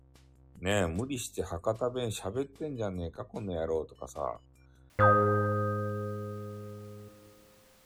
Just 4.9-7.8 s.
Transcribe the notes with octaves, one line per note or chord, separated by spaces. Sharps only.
G#2 C5 D#6 G6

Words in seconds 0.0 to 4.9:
ね無理して博多弁喋ってんじゃねえか、この野郎とかさ、